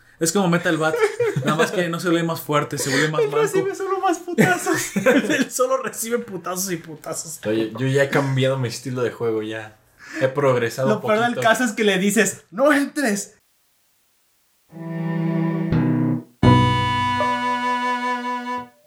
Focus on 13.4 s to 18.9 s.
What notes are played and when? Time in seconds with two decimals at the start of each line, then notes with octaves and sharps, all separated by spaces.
14.71 E3 F#3 G3
15.72 B2 D#3
16.43 B1 G2 B3 B4
17.20 D5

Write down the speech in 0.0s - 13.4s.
Es como Metal Bat, nada más que no se vuelve más fuerte, se vuelve más manco. solo más putazos. Él solo recibe putazos y putazos. Oye, yo ya he cambiado mi estilo de juego, ya. He progresado Lo peor del caso es que le dices: ¡No entres!